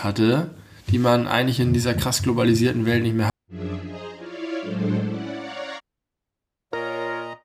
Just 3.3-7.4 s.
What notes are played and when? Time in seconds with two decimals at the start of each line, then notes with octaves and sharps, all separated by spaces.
3.48 F#2 F3 D4 G#4 E5
3.81 G#4 C5 D#5 A#5
4.15 E4 F4 C#5 D5 F5
4.60 A2 F#3 G#3 D4 A4 C5
4.99 C#4 E4 D5 F#5
5.31 C#5 D5 F5 F#5 A#5 C#6
6.73 A#2 F4 A#4 C#5 D#5 A#5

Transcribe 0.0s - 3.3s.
hatte, die man eigentlich in dieser krass globalisierten Welt nicht mehr